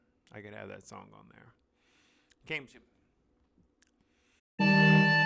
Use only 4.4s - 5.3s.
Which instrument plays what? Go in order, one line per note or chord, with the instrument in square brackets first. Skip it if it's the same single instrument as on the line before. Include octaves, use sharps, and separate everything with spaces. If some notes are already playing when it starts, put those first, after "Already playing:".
[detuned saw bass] D#3 [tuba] G3 [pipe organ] D5 A5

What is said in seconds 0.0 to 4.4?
I could have that song on there. Came to.